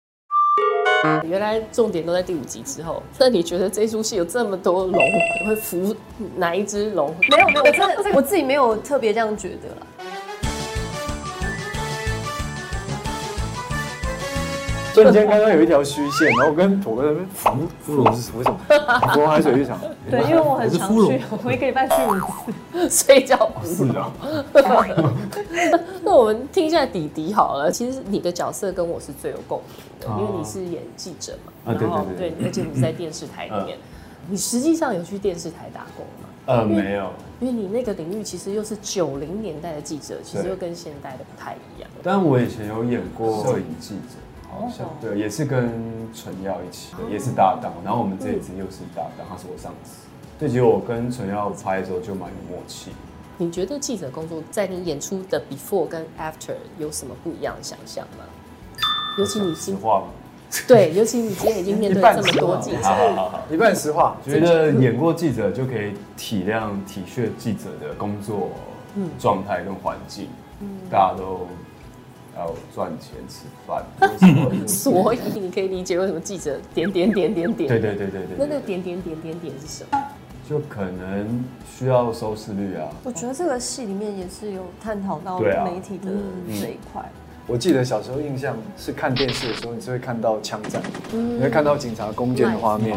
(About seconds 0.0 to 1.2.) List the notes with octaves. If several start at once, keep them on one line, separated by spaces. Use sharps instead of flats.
D6
G#4 A4 B4
F5
A#4 D#5 F#5 C6 C#6
D#3 F5